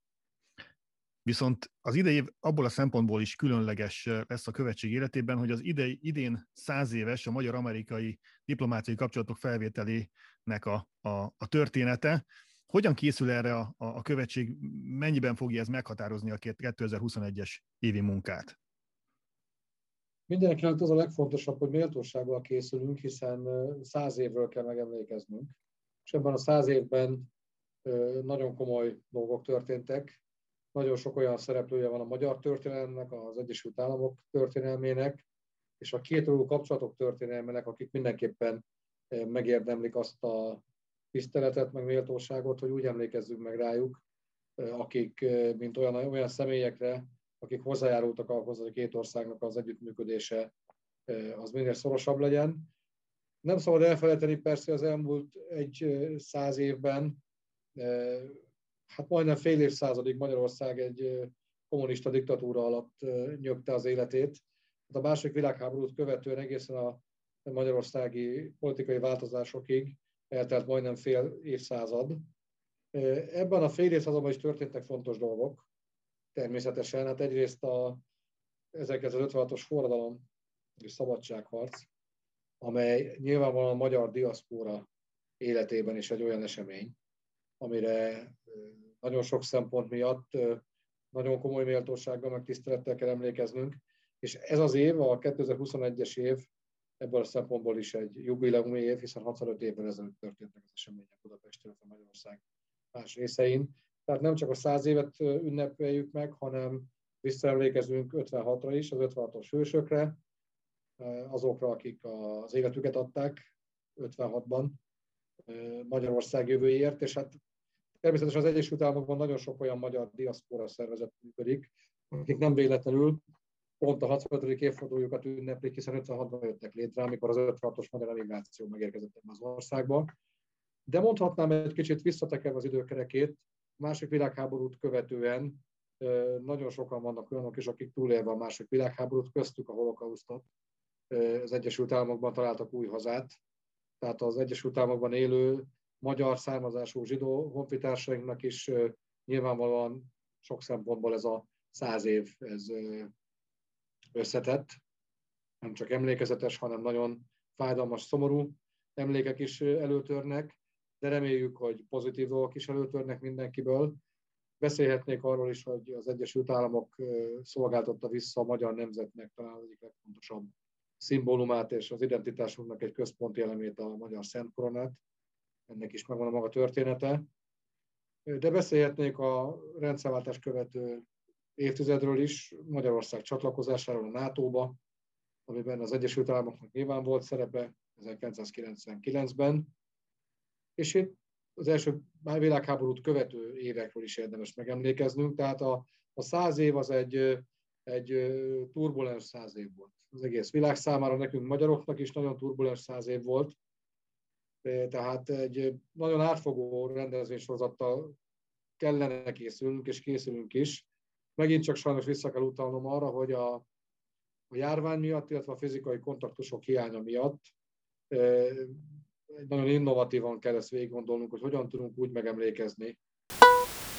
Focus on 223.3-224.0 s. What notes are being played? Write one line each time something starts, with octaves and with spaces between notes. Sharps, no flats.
B4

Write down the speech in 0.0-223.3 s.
Viszont az idei év abból a szempontból is különleges lesz a követség életében, hogy az idei, idén száz éves a magyar-amerikai diplomáciai kapcsolatok felvételének a, a, a története. Hogyan készül erre a, a, követség, mennyiben fogja ez meghatározni a 2021-es évi munkát? Mindenkinek az a legfontosabb, hogy méltósággal készülünk, hiszen száz évről kell megemlékeznünk. És ebben a száz évben nagyon komoly dolgok történtek. Nagyon sok olyan szereplője van a magyar történelemnek, az Egyesült Államok történelmének, és a két kapcsolatok történelmének, akik mindenképpen megérdemlik azt a tiszteletet, meg méltóságot, hogy úgy emlékezzünk meg rájuk, akik, mint olyan, olyan személyekre, akik hozzájárultak ahhoz, hogy a két országnak az együttműködése az minél szorosabb legyen. Nem szabad elfelejteni persze az elmúlt egy száz évben, hát majdnem fél évszázadig Magyarország egy kommunista diktatúra alatt nyögte az életét. Hát a második világháborút követően egészen a magyarországi politikai változásokig eltelt majdnem fél évszázad. Ebben a fél évszázadban is történtek fontos dolgok, természetesen. Hát egyrészt a 1956-os forradalom és szabadságharc, amely nyilvánvalóan a magyar diaszpóra életében is egy olyan esemény, amire nagyon sok szempont miatt nagyon komoly méltósággal, meg tisztelettel kell emlékeznünk, és ez az év, a 2021-es év ebből a szempontból is egy jubileumi év, hiszen 65 évvel ezelőtt történtek az események Budapesten, a Magyarország más részein. Tehát nem csak a 100 évet ünnepeljük meg, hanem visszaemlékezünk 56-ra is, az 56-os hősökre, azokra, akik az életüket adták 56-ban Magyarország jövőjéért, és hát természetesen az Egyesült Államokban nagyon sok olyan magyar diaszpora szervezet működik, akik nem véletlenül pont a 65. évfordulójukat ünneplik, hiszen 56-ban jöttek létre, amikor az 56-os magyar emigráció megérkezett az országba. De mondhatnám egy kicsit visszatekerve az időkerekét, a második világháborút követően nagyon sokan vannak olyanok is, akik túlélve a második világháborút, köztük a holokausztot, az Egyesült Államokban találtak új hazát, tehát az Egyesült Államokban élő magyar származású zsidó honfitársainknak is nyilvánvalóan sok szempontból ez a száz év ez összetett, nem csak emlékezetes, hanem nagyon fájdalmas, szomorú emlékek is előtörnek, de reméljük, hogy pozitív dolgok is előtörnek mindenkiből. Beszélhetnék arról is, hogy az Egyesült Államok szolgáltatta vissza a magyar nemzetnek talán az egyik legfontosabb szimbólumát és az identitásunknak egy központi elemét, a magyar Szent Koronát. Ennek is megvan a maga története. De beszélhetnék a rendszerváltás követő évtizedről is, Magyarország csatlakozásáról a NATO-ba, amiben az Egyesült Államoknak nyilván volt szerepe 1999-ben, és itt az első világháborút követő évekről is érdemes megemlékeznünk, tehát a, a száz év az egy, egy turbulens száz év volt. Az egész világ számára nekünk magyaroknak is nagyon turbulens száz év volt, tehát egy nagyon átfogó rendezvénysorozattal kellene készülnünk, és készülünk is, Megint csak sajnos vissza kell utalnom arra, hogy a, a járvány miatt, illetve a fizikai kontaktusok hiánya miatt nagyon innovatívan kell ezt végig gondolnunk, hogy hogyan tudunk úgy megemlékezni,